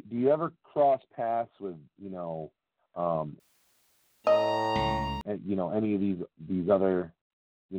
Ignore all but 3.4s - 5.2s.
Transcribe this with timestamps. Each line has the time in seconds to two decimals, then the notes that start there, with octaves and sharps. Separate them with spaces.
4.27 A2 D#5 A#5
4.75 C#2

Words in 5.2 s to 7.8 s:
and, you know any of these these other, you